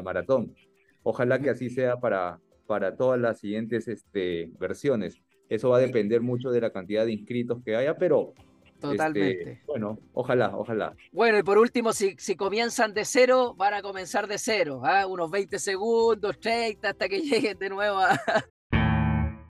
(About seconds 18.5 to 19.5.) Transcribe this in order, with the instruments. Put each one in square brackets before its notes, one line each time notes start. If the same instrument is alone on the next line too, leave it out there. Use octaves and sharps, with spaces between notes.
[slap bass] D#2 A2